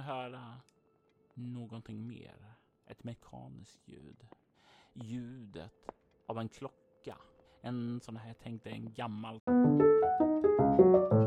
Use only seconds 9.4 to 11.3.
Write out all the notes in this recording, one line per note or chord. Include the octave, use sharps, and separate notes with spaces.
B3
D3
A4
F#5
D#4
G#4
C#2
F#3
D5
A2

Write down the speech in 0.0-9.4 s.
höra någonting mer. Ett mekaniskt ljud. Ljudet av en klocka. En sån här, tänk dig en gammal